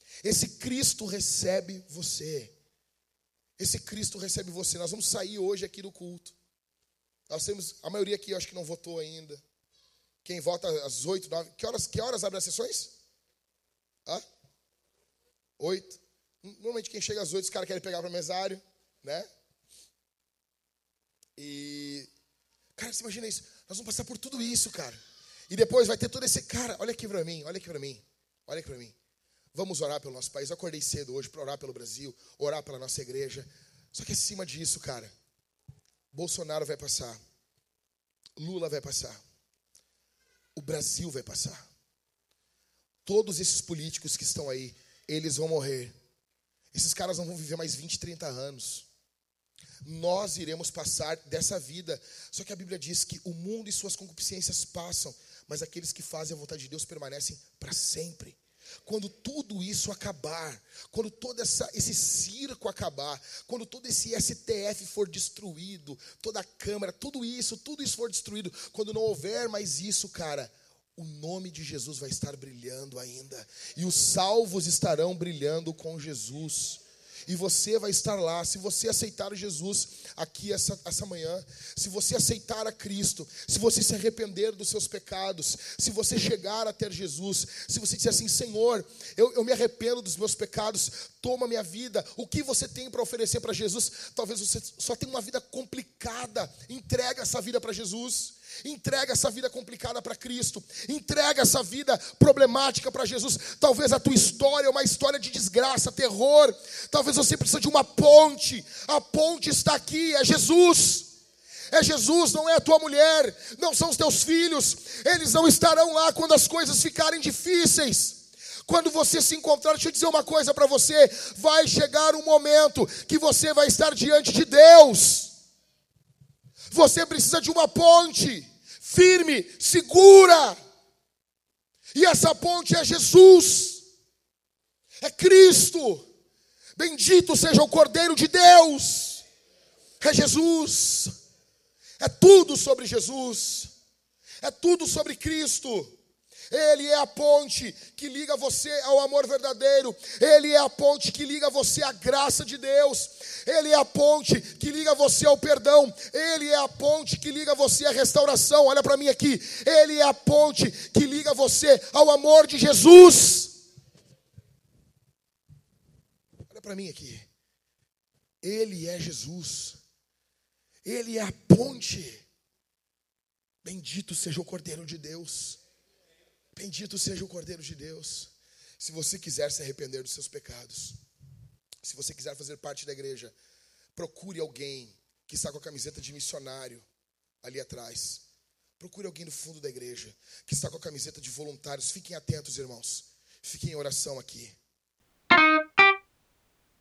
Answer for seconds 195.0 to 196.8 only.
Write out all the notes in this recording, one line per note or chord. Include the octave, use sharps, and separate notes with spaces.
F4
D#4
G4